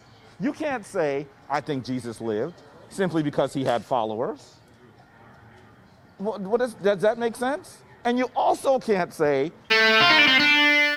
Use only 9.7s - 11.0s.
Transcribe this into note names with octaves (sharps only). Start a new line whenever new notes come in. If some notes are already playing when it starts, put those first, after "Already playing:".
Already playing: A3
F4
D#4
D4
C4
D4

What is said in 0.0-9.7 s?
You can't say i think jesus lived simply because he had followers. What, what is, does that make sense? And you also can't say,